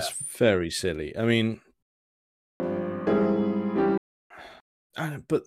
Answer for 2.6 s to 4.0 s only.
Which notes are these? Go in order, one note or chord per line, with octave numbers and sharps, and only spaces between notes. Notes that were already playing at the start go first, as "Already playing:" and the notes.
Already playing: G#1 G2 F3 C4
G#2 G3 C4 E4 G#4
E3 G3 C#4 G4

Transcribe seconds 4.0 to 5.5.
I but